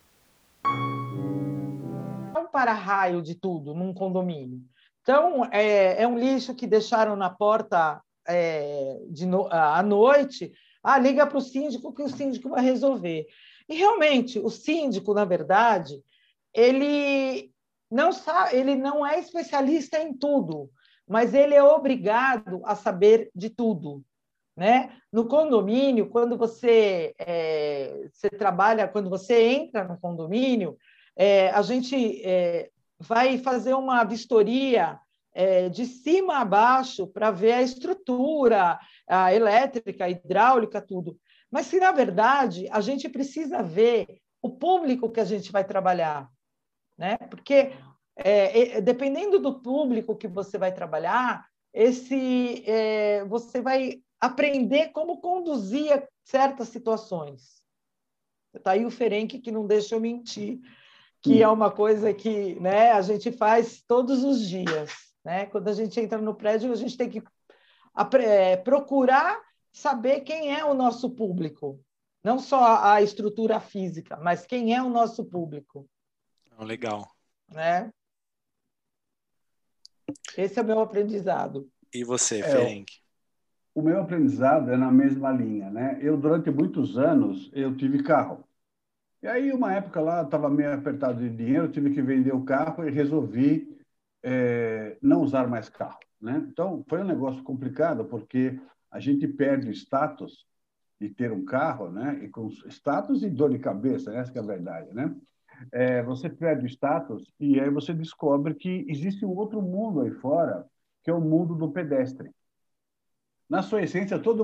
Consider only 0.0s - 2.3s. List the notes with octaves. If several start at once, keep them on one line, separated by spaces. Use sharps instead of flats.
C#2 B2 C#6
G2 C#3
E2 C3 G3